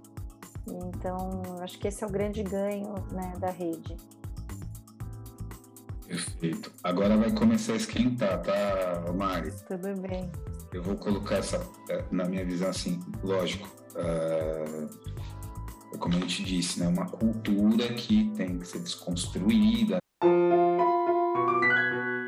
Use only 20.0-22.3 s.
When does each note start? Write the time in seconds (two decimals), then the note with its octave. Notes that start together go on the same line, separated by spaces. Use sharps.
20.22 F3 A5
20.51 F4
20.78 F4 B5
21.07 F4
21.35 B2 C#6
21.48 D6
21.62 B2 B6
21.70 F#6
21.76 G#6
21.91 B2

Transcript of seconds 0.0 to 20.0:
Então, acho que esse é o grande ganho né, da rede. Perfeito. Agora vai começar a esquentar, tá, Mari? Tudo bem. Eu vou colocar essa, é, na minha visão, assim, lógico, uh, como a gente disse, né, uma cultura que tem que ser desconstruída,